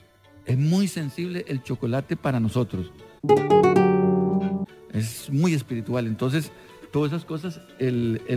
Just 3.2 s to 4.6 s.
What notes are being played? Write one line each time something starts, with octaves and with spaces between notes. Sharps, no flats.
D3
G#4
G4
F#2 G#4
F#4
F#3 G4
F#2
G3